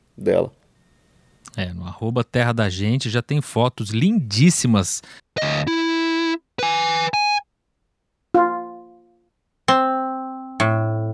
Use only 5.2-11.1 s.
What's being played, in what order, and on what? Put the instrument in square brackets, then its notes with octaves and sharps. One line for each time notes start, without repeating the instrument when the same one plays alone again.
[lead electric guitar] D2 D#5
E4
B4 G#5
G#5
[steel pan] F4
[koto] C4
A2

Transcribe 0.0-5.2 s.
dela. É, no arroba Terra da Gente já tem fotos lindíssimas